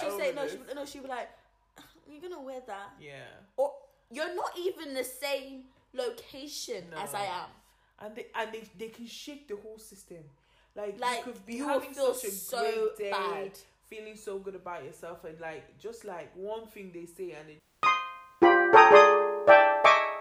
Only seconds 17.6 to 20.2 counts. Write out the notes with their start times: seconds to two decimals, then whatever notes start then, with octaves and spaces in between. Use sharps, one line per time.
17.83 C6 D#6
18.42 F4 G4 B5
18.73 A4 C#5 G5 A#5 D#6
18.91 G#4 D5 C6 D#6
19.47 D5 E5 G5 A5
19.84 D#5 E5 G#5 C#6 D6